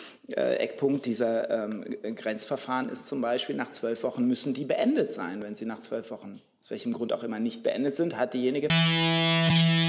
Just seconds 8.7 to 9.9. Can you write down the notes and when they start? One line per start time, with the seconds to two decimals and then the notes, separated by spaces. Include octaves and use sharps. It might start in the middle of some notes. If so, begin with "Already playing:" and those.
Already playing: E3
9.50 E3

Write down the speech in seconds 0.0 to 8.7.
äh, äh, Eckpunkt dieser ähm, Grenzverfahren ist zum Beispiel, nach zwölf Wochen müssen die beendet sein. Wenn sie nach zwölf Wochen, aus welchem Grund auch immer, nicht beendet sind, hat diejenige